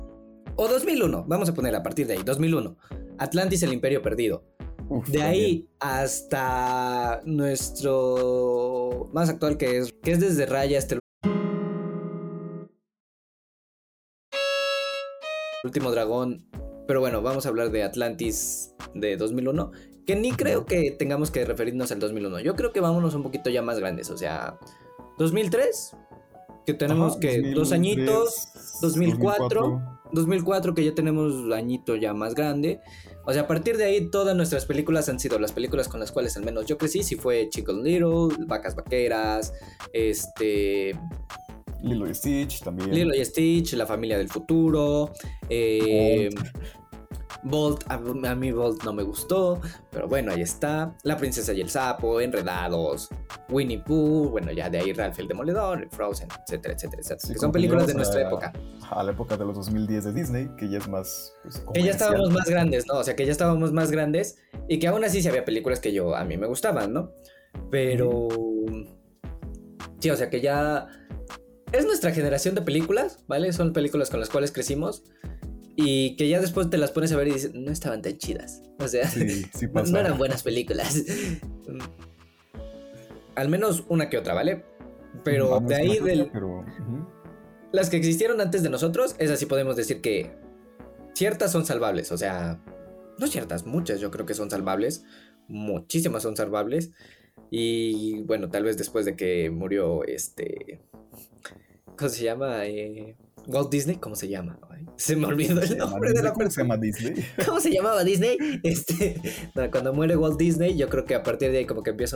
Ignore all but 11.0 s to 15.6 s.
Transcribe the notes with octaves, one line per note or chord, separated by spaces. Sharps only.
E3 F3 G3 G#3 C4
C#5 E6
D#5